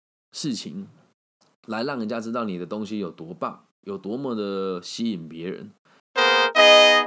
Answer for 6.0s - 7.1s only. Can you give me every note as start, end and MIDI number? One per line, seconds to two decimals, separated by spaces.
6.16 6.46 58
6.16 6.46 59
6.16 6.46 68
6.16 6.46 70
6.16 6.46 72
6.56 7.03 59
6.56 7.03 63
6.56 7.03 68
6.56 7.03 75